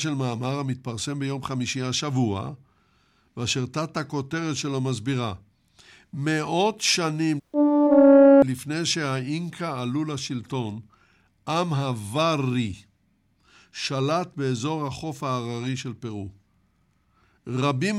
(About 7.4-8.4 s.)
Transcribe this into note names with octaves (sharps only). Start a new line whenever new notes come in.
D4
C#4